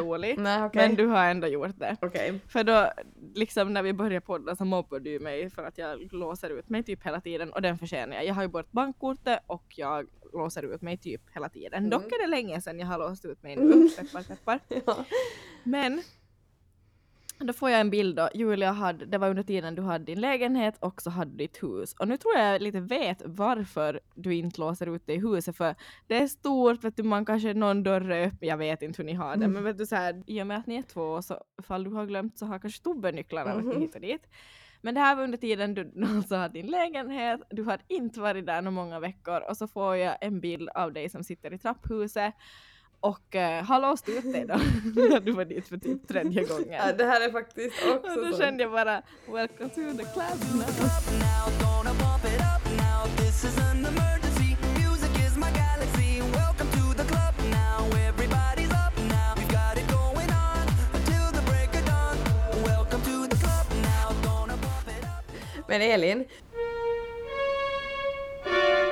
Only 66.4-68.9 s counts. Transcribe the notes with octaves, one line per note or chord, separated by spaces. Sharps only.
A#4
C#5
F4 F#4 D5